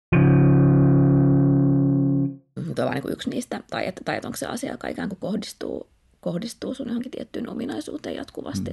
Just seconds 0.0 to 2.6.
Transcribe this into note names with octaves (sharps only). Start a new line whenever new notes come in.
C#3 F3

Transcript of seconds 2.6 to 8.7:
Mm. Tuo on niin yksi niistä, tai että, tai että onko se asia, joka ikään kuin kohdistuu kohdistuu sun johonkin tiettyyn ominaisuuteen jatkuvasti, mm.